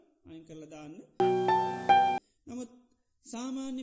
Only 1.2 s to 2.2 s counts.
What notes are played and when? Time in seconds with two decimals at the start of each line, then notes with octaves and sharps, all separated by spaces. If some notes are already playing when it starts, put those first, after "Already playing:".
Already playing: B2 F#3 G5
1.48 A5
1.89 G5